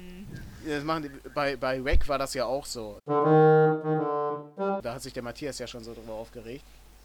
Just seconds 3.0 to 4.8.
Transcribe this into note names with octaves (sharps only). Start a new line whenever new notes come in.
D3
D#3
D#3
D3
G3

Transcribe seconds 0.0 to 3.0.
Das machen die, bei, bei Wack war das ja auch so.